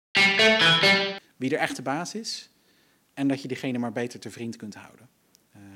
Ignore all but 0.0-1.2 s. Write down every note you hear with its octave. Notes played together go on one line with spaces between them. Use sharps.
G3
A3
E3
G3